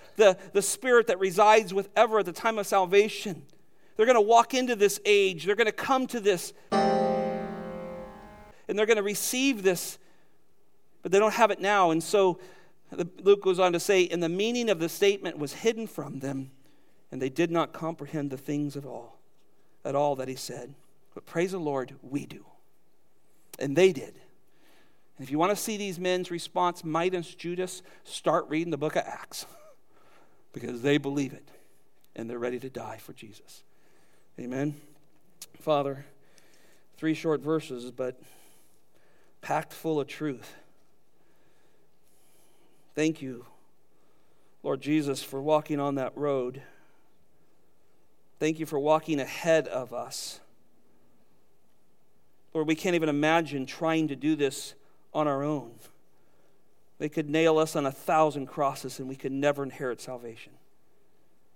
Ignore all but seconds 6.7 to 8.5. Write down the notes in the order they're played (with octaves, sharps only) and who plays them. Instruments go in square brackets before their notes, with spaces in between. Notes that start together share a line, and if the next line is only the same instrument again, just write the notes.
[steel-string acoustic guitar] F3 C5 E5 [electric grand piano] G#3 A3 [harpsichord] D#4 G4 D5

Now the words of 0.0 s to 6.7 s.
the, the Spirit that resides with ever at the time of salvation. They're going to walk into this age, they're going to come to this,